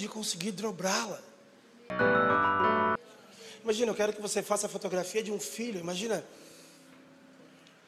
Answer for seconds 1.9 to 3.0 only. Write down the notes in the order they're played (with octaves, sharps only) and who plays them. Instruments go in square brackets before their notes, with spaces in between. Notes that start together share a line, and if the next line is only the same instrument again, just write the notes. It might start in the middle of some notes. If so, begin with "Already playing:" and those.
Already playing: [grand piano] B1
[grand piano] A2 E3 G3 B3 [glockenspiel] F#6
[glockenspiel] E6
[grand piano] G2 [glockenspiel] D6
[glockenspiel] B5
[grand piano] F#3 A3 [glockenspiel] B5